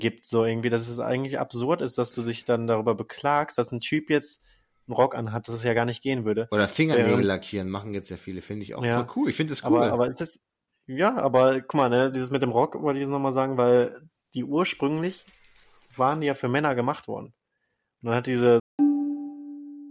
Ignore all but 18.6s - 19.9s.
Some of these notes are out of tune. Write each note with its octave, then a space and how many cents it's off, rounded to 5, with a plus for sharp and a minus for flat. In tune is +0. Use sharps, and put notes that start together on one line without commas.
D4 -25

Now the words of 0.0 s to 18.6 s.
gibt, so irgendwie, dass es eigentlich absurd ist, dass du dich dann darüber beklagst, dass ein Typ jetzt einen Rock anhat, dass es ja gar nicht gehen würde. Oder Fingernägel lackieren machen jetzt ja viele, finde ich auch ja. voll cool. Ich finde das cool. Aber, aber es ist, ja, aber guck mal, ne, dieses mit dem Rock wollte ich jetzt nochmal sagen, weil die ursprünglich waren die ja für Männer gemacht worden. Und dann hat diese